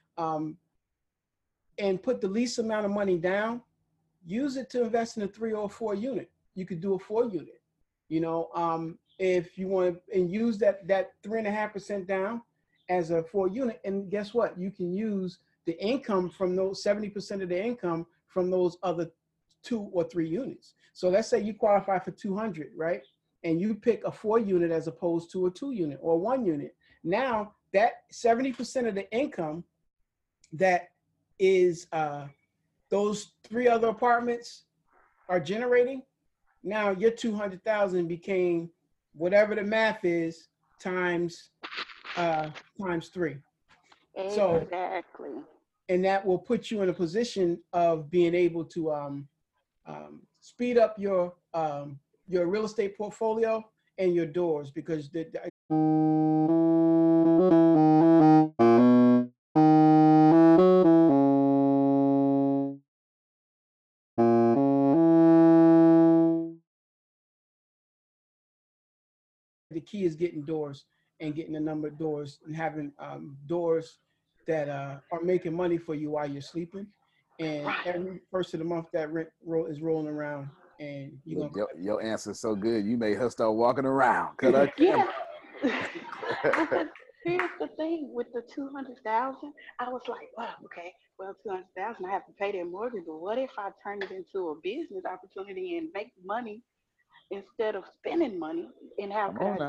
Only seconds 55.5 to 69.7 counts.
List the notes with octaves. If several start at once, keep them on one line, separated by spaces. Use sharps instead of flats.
D#3
E3
E3
F#3
E3
D#3
E3
D#3
A#2
B2
D#3
E3
F#3
E3
C#3
A#2
C#3
E3